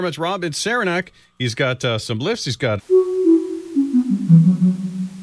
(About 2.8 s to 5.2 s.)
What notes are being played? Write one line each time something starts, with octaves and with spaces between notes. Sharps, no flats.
F#4
E4
C#4
B3
G3
E3
F#3
F#3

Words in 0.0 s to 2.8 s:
much, Rob. It's Saranac. He's got uh, some lifts. He's got